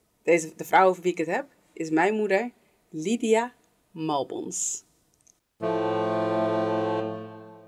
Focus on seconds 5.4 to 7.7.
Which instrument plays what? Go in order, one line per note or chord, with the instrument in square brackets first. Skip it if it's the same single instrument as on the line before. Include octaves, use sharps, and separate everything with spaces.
[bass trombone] A2 [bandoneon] F3 A3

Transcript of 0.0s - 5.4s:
Deze, de vrouw over wie ik het heb, is mijn moeder, Lydia Malbons.